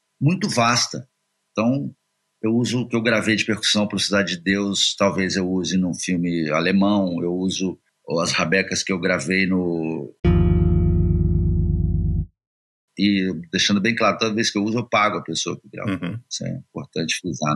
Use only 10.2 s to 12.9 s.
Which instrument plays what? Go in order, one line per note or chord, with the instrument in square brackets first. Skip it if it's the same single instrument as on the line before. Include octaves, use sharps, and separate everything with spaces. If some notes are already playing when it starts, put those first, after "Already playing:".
[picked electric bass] G1 D#2 F3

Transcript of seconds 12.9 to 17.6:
E deixando bem claro, toda vez que eu uso, eu pago a pessoa que grava. Uhum. Isso é importante frisar.